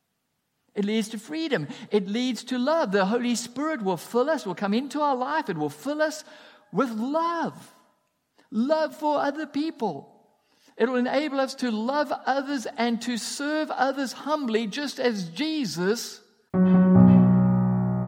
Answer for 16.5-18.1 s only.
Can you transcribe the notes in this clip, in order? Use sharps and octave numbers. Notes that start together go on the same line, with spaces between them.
F#3
F#3
B1
F#3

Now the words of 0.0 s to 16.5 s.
It leads to freedom. It leads to love. The Holy Spirit will fill us, will come into our life. It will fill us with love. Love for other people. It will enable us to love others and to serve others humbly, just as Jesus